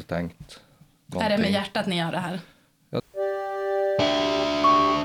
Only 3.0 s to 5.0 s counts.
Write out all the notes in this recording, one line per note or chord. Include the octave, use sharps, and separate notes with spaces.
G4 D5
D4 E5
G4 C#6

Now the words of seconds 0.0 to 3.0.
tänkt Är det med någonting. hjärtat ni gör det här? Ja,